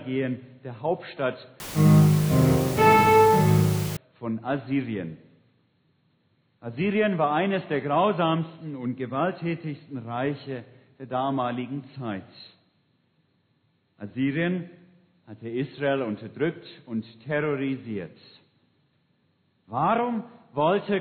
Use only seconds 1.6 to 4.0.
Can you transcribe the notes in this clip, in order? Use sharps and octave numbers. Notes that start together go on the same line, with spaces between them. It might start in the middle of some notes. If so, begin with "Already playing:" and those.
G#2 D#3 F#3
F2 C3 D#3 F#3
G#2 E3 A4
G#2 D#3 F#3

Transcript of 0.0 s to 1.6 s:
gehen, der Hauptstadt